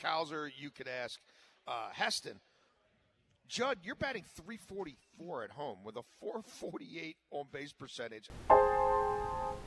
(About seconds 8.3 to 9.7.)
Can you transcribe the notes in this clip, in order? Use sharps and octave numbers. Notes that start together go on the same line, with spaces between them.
G#4 C5 G5 A5 C6